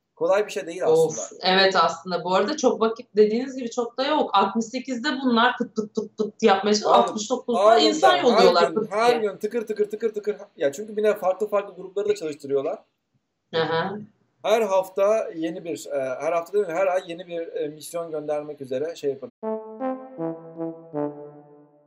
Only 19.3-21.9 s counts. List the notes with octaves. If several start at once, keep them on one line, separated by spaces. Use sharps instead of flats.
A3
C4
E3
E3
D3